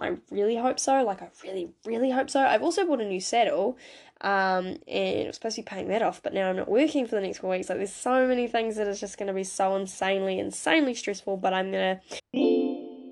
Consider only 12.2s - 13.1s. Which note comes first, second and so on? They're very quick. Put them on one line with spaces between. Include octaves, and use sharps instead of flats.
B3 C4 D4 F4 A4